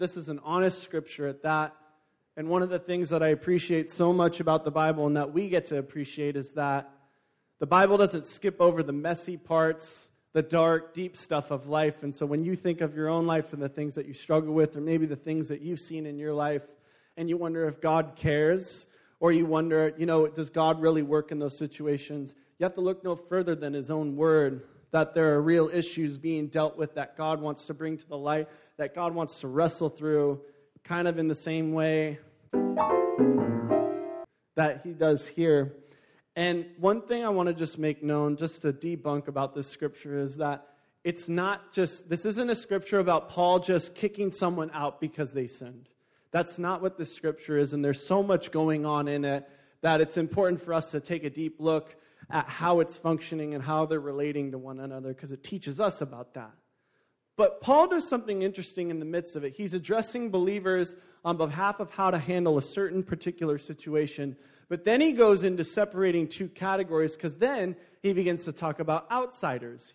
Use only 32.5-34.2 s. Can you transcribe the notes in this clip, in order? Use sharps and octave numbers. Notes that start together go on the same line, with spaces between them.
G3 B3 D#4
D#5 G#5 A5 C#6
F4 F#4 A4 C5 C6
C3 B3 C4 D4 G#4
A1 A#2
D#4 F4 G4 D#5 E5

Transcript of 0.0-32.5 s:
This is an honest scripture at that. And one of the things that I appreciate so much about the Bible and that we get to appreciate is that the Bible doesn't skip over the messy parts, the dark, deep stuff of life. And so when you think of your own life and the things that you struggle with, or maybe the things that you've seen in your life, and you wonder if God cares, or you wonder, you know, does God really work in those situations? You have to look no further than His own word that there are real issues being dealt with that God wants to bring to the light, that God wants to wrestle through, kind of in the same way